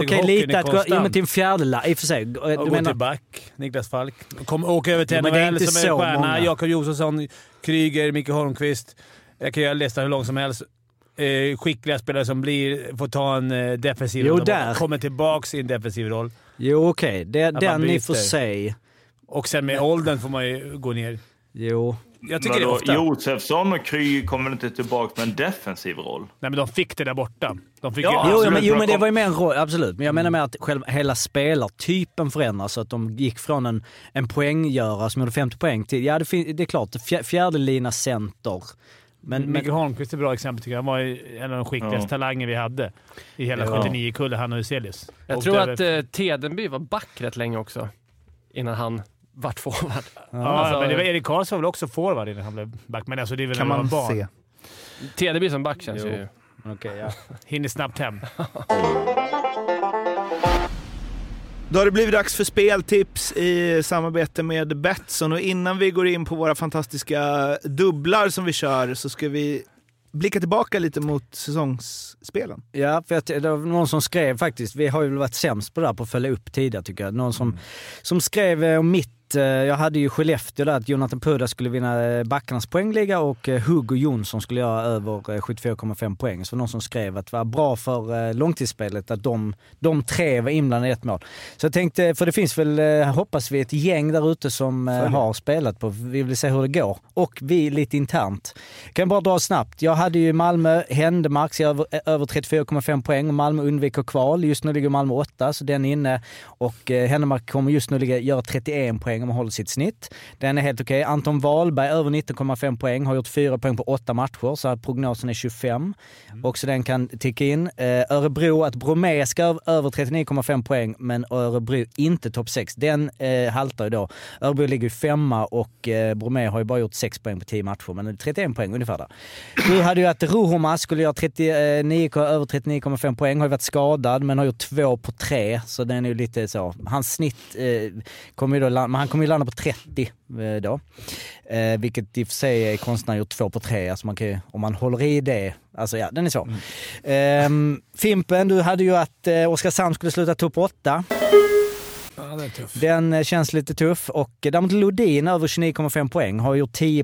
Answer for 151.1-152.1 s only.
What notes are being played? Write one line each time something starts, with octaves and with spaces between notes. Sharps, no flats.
E5
D#5
G#4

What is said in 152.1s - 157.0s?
Ja, det är tufft. Den eh, känns lite tuff och eh, däremot Lodin över 29,5 poäng har gjort 10